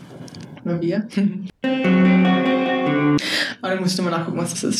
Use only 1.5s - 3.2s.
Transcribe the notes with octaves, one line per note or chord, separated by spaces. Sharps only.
C4
F#3
C4
F#4
C4
F#4
D3